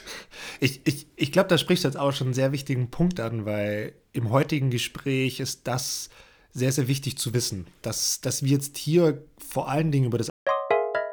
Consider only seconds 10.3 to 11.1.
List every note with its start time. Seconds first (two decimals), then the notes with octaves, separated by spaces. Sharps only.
10.47 C#5 D#5 F#5 C6 D6 D#6
10.70 G#4 A#4 E5 F5 G#5 C6
10.95 D#5 E5 B5 F6 G#6 A6